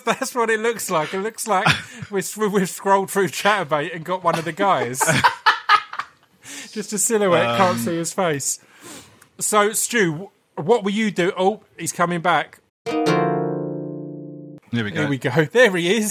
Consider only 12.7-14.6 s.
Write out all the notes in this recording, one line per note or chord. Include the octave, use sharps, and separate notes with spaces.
A#3 B3 D#4
D3 F3 E4 F#4 A#4 C5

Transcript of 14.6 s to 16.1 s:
There we go. Here we go. There he is.